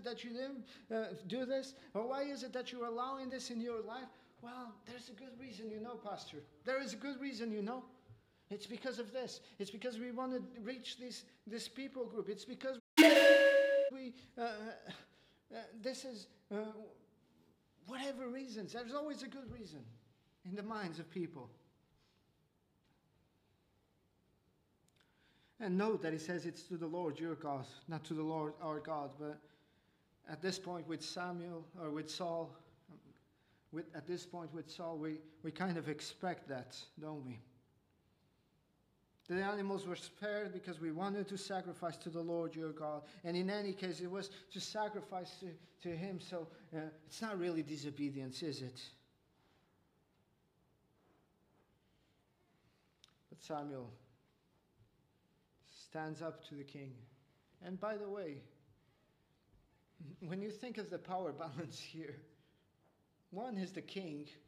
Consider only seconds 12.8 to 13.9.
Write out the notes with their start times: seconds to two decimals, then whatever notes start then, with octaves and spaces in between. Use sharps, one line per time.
12.98 D#4
13.03 E5
13.09 D5
13.15 C#5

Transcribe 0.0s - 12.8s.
that you didn't uh, do this, or why is it that you're allowing this in your life? Well, there's a good reason, you know, Pastor. There is a good reason, you know. It's because of this. It's because we want to reach this, this people group. It's because